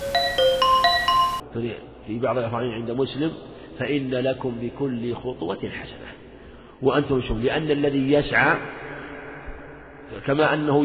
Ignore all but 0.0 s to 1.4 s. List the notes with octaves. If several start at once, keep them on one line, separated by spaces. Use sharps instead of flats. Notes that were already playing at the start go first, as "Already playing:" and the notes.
Already playing: C#5
F5
C5
C6
F5
C6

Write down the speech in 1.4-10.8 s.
في بعض الأفعال عند مسلم فإن لكم بكل خطوة حسنة. وأنتم شم لأن الذي يسعى كما أنه